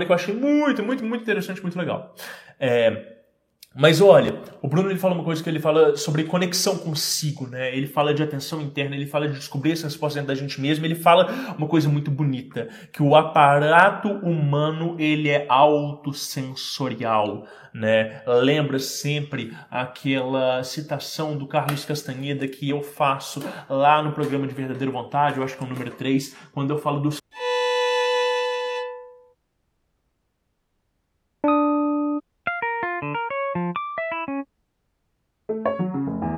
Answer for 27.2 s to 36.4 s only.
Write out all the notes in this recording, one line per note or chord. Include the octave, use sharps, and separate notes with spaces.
B4 A5
D4 D#6
F5
A#4
F4
D3
A#4
C#5
F3
D6
E5
E4
C#4
A3
C#5
F#3
C#3
F1
E2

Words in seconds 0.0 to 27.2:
que eu achei muito, muito, muito interessante, muito legal. É, mas olha, o Bruno ele fala uma coisa que ele fala sobre conexão consigo, né? Ele fala de atenção interna, ele fala de descobrir essa resposta dentro da gente mesmo, ele fala uma coisa muito bonita, que o aparato humano ele é autossensorial, né? Lembra sempre aquela citação do Carlos Castaneda que eu faço lá no programa de Verdadeira Vontade, eu acho que é o número 3, quando eu falo dos